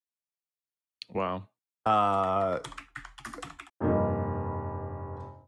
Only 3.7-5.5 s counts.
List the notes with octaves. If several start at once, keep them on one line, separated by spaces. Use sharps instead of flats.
F1 G2 A#3 D#4